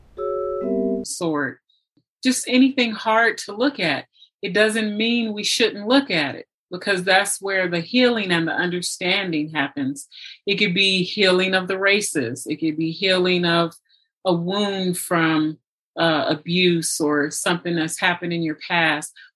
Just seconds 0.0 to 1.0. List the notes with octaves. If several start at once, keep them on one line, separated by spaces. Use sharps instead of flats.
F#4 G#4 C#5 E6
G3 B3 C4 G4 A#4 E5